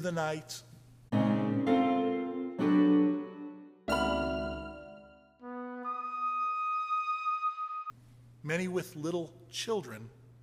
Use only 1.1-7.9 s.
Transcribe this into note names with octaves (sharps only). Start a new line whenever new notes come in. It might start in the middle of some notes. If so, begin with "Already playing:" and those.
A#2 C#3 G#3 C4 C#4 D#4
C4 F4 A4 A#4 F5
F#3 D4 F#4 G4 A4 B4
G#1 C#2 D5 E5 F#5 B5 F6
B3
D#6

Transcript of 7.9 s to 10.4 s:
many with little children